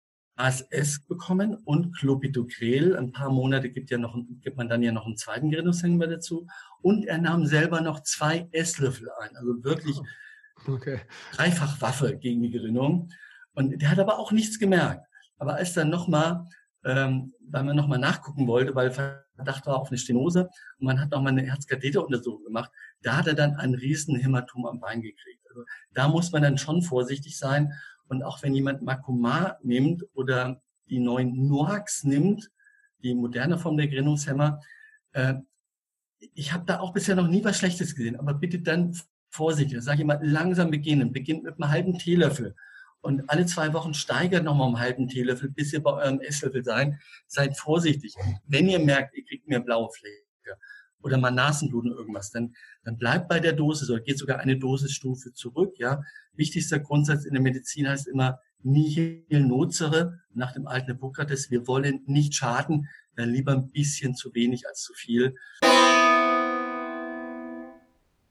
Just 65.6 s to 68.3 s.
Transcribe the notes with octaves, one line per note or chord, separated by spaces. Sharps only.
B3 C4 E4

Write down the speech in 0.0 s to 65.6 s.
ASS bekommen und Clopidogrel. Ein paar Monate gibt ja noch, gibt man dann ja noch einen zweiten Gerinnungshemmer dazu. Und er nahm selber noch zwei Esslöffel ein. Also wirklich Okay. Dreifach Waffe gegen die Gerinnung. Und der hat aber auch nichts gemerkt. Aber als dann nochmal, ähm, weil man nochmal nachgucken wollte, weil Verdacht war auf eine Stenose und man hat nochmal eine Herzkatheteruntersuchung gemacht, da hat er dann ein riesen Hämatom am Bein gekriegt. Also da muss man dann schon vorsichtig sein. Und auch wenn jemand Makoma nimmt oder die neuen NOACs nimmt, die moderne Form der Gerinnungshemmer, äh, ich habe da auch bisher noch nie was Schlechtes gesehen, aber bitte dann vorsichtig, sage ich immer, langsam beginnen. Beginnt mit einem halben Teelöffel und alle zwei Wochen steigert nochmal um halben Teelöffel, bis ihr bei eurem Esslöffel sein. Seid vorsichtig. wenn ihr merkt, ihr kriegt mehr blaue Flecke oder mal Nasenbluten irgendwas, dann, dann bleibt bei der Dosis oder geht sogar eine Dosisstufe zurück. Ja, Wichtigster Grundsatz in der Medizin heißt immer, nihil nocere, nach dem alten Hippokrates, wir wollen nicht schaden, dann lieber ein bisschen zu wenig als zu viel.